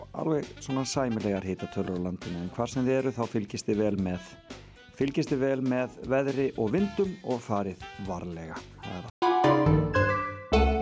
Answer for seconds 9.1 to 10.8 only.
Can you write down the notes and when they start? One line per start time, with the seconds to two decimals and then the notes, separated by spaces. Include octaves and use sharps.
9.22 F4 F#5 G#5 B5 D6
9.44 C#3 D#4 D5 B5 C6
9.66 A#1 G2 D#3 A4
9.93 G2 C5 C6 F#6 G#6 E7
10.09 D6 B6
10.52 C#2 A3 A4 F#5 C#7 D#7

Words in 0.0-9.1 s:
alveg svona sæmilegar hitatölur á landinu. En hvar sem þið eru þá fylgist þið vel með fylgist þið vel með veðri og vindum og farið varlega. Það er